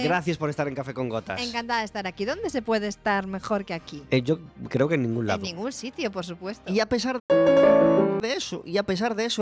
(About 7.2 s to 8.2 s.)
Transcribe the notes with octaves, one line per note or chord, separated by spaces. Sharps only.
E3 C#5
C#4 C#5
C#5
A3 D5
E3
G3